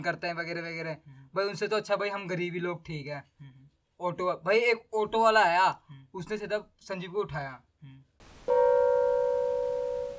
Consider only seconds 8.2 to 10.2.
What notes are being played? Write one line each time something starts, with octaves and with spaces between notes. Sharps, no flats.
B4 C#5 A#5